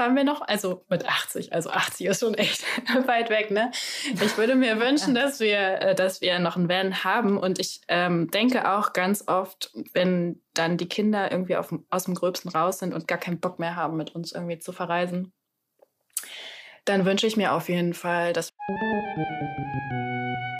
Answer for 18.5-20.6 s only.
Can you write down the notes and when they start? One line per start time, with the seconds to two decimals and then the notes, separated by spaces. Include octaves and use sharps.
18.59 G#5
18.69 G3
18.76 A3 A5
18.92 G#3 G#5
19.05 G5
19.16 D#3 G5
19.29 F#5
19.41 D3 G5
19.58 C#3
19.65 G#5
19.74 C3
19.90 B2 F#5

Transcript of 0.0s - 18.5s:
haben wir noch, also mit 80, also 80 ist schon echt weit weg, ne? Ich würde mir wünschen, dass wir, äh, dass wir noch einen Van haben und ich ähm, denke auch ganz oft, wenn dann die Kinder irgendwie auf, aus dem Gröbsten raus sind und gar keinen Bock mehr haben, mit uns irgendwie zu verreisen, dann wünsche ich mir auf jeden Fall, dass